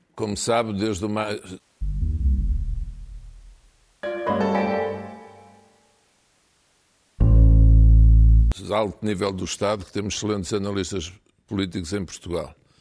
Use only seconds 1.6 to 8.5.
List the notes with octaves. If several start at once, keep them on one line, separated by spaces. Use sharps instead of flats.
G1
D#2
C2
F#1
D#1
F4 D5 G#6
G2 A3 A#4 C#5 D#5 B5 C6
A4
G4 C5 D5 F5 G#5
A1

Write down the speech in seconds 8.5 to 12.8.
alto nível do Estado, que temos excelentes analistas políticos em Portugal.